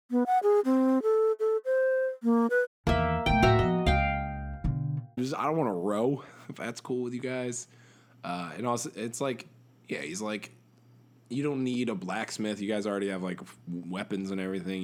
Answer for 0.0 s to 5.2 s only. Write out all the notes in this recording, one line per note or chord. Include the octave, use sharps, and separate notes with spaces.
B3
F#5
G#4
C4
A4
A4
C5
A#3
B4
E2 D#3 A#3 E5
B1 A3 G5
D1 F#4 E5 A#5
F3 B3 D#5
C#2 F5 G5
B2 D3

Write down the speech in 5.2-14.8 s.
Just I don't want to row. If that's cool with you guys. Uh, and also, it's like, yeah, he's like, you don't need a blacksmith. You guys already have like weapons and everything.